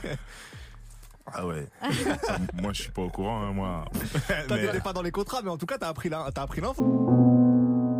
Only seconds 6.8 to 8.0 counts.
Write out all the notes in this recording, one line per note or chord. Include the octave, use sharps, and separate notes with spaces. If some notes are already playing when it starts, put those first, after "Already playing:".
Already playing: B2 A3 C4
B2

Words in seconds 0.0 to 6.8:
Ah ouais. Ça, moi je suis pas au courant hein, moi. T'étais pas dans les contrats, mais en tout cas, t'as appris la- t'as appris l'info.